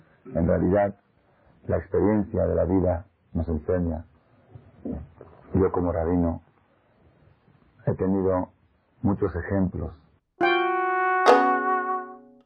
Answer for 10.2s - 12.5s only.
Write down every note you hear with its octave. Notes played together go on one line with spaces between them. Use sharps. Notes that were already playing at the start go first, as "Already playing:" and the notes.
F4 F#4 G5
C#3 B3 G#4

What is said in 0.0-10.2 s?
en realidad, la experiencia de la vida nos enseña. Yo como rabino he tenido muchos ejemplos,